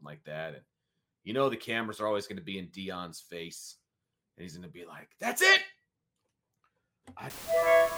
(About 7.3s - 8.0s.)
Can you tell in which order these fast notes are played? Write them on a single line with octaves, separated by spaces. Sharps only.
E5 B4 D5 E4 C#5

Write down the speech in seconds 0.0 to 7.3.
like that. And you know the cameras are always going to be in Deion's face. And he's going to be like, That's it. I